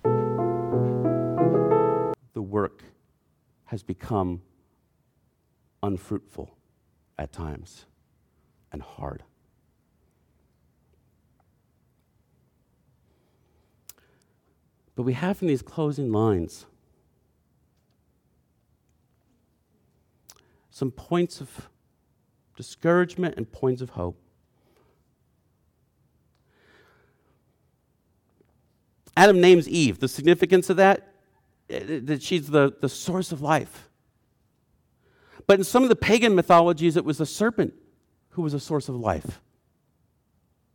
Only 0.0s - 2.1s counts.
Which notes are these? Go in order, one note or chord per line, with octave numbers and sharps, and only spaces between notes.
B2 G#3 A4
F4
B2 G#3
E4
C3 E3 G#3 F4
G#4
A4